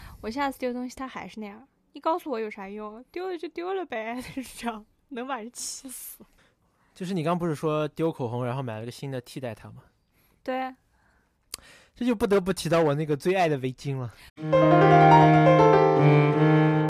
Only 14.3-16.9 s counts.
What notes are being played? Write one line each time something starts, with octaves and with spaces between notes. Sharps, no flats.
D#3
C5
D#4
F4
G4
F5
G5
A#5
F5
F5
C5
A4
G4
D3
D#3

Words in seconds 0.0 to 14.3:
我下次丢东西他还是那样，你告诉我有啥用？丢了就丢了呗，是这样，能把人气死。就是你刚不是说丢口红，然后买了个新的替代它吗？对，这就不得不提到我那个最爱的围巾了